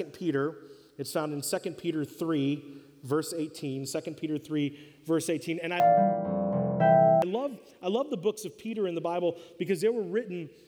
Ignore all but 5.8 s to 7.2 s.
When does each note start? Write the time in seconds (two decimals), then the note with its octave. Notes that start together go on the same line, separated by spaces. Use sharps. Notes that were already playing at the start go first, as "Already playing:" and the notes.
Already playing: A#1 E3 D5 F5
5.97 G3
6.24 F2
6.52 F1
6.80 E3 E5 G5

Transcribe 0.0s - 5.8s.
Peter. It's found in 2 Peter 3 verse 18 2 peter 3 verse 18 and i